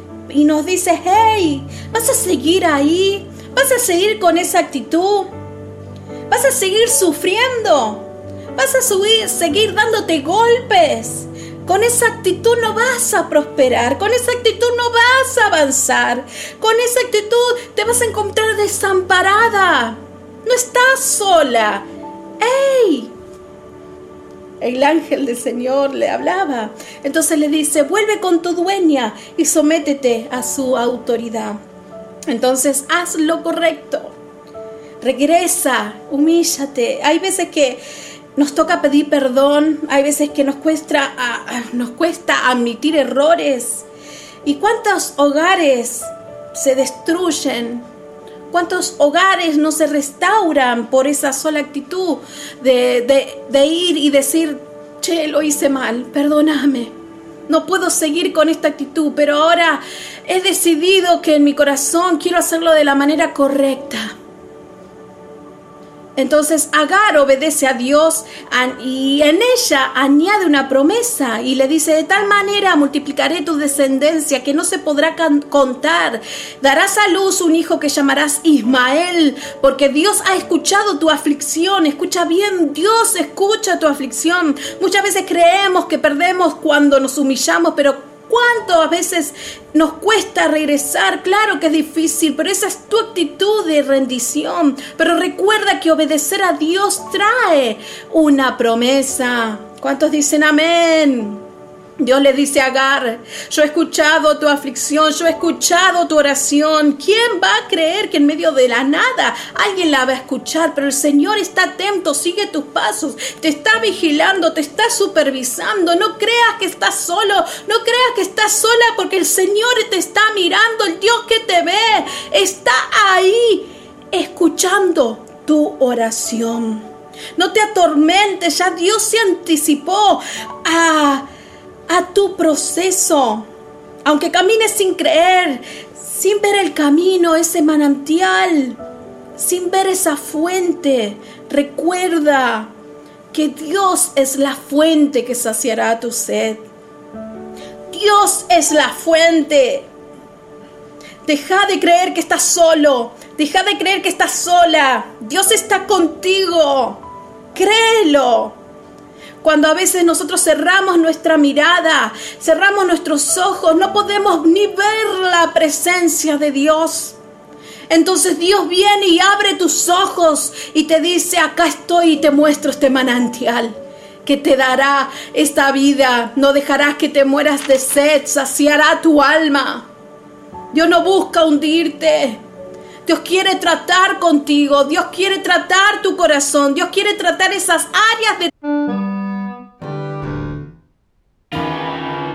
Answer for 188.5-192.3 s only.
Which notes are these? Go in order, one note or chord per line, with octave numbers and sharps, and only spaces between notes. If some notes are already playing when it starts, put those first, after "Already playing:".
D4
G3 B3
E2 D3 G3 G4 B4
D#1 A1 D2
E2 D#3 C#4 F4 B4